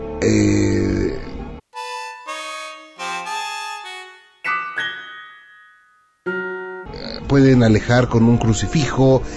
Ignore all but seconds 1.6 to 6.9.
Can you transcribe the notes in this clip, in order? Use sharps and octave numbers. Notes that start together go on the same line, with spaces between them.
B4 A5
D#4 C#5
F3 C4 G4
G#4 A5
F#4
D6 D#6 F#6 B6 C#7 E7
F#6 G#6 A#6 G7
F#3 F6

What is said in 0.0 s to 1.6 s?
eh,